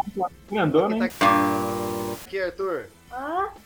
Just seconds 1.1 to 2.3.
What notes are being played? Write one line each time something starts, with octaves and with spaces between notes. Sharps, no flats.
G2 A#2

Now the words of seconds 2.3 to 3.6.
aqui, Arthur? Ó,